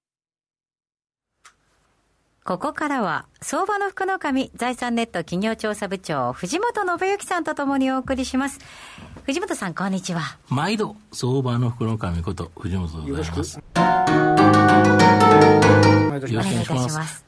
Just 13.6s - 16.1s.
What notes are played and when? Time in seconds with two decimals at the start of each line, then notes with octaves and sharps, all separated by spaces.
13.76 F#3 F4
14.07 D#3 F#4
14.37 G#2 G4
14.53 F#4
14.68 G#2 F#4
14.84 B4
14.99 F#3 A#4
15.20 A4
15.31 D#3
15.41 A#4
15.62 G#2 B4
15.83 A#4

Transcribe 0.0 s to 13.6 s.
ここからは、相場の福の神、財産ネット企業調査部長、藤本信之さんとともにお送りします。藤本さん、こんにちは。毎度、相場の福の神こと、藤本でございます。